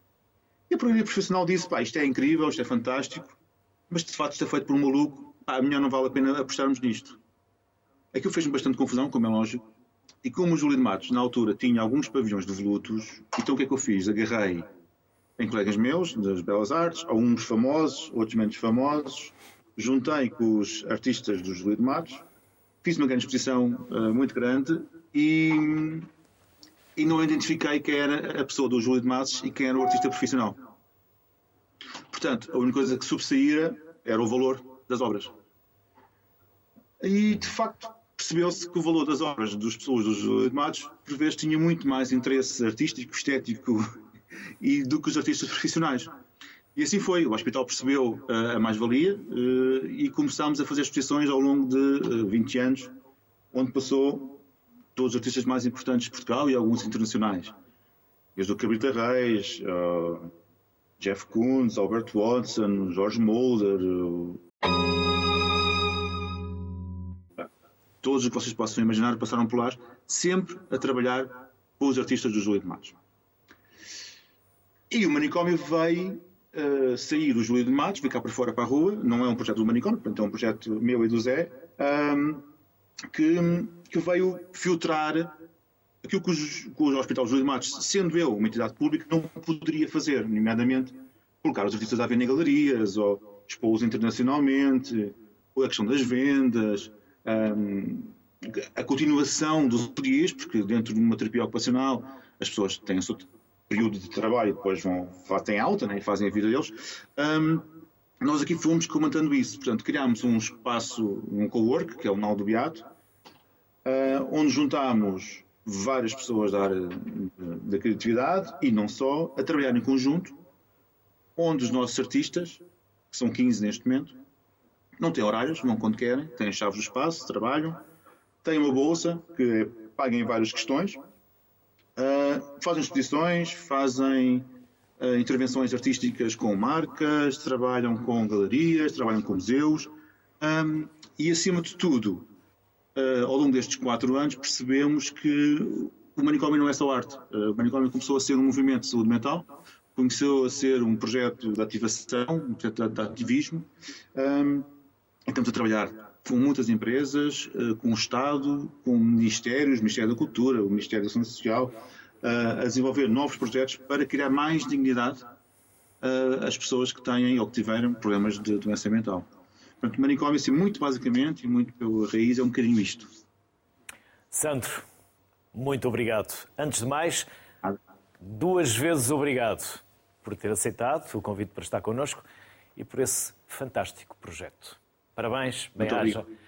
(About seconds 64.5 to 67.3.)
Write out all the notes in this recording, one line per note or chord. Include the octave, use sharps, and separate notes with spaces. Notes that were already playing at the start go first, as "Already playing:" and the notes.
F2 F#3 G#4 B5 D#6